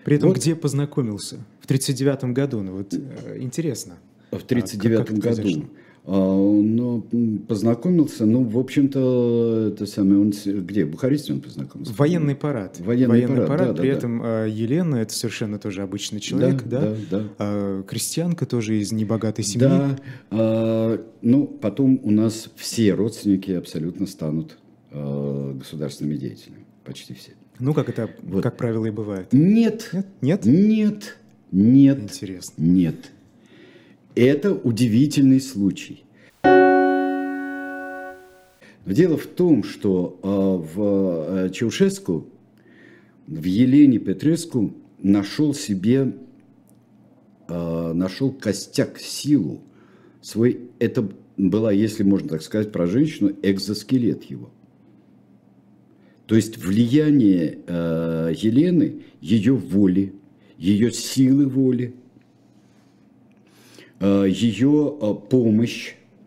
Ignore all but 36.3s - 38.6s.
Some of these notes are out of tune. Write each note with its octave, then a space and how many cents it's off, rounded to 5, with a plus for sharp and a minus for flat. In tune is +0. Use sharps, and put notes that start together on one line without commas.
C#4 +15 F#4 +0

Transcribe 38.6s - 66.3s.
Дело в том, что а, в э, Чаушеску, в Елене Петреску нашел себе, а, нашел костяк, силу. Свой, это была, если можно так сказать, про женщину, экзоскелет его. То есть влияние э, Елены, ее воли, ее силы воли, ее помощь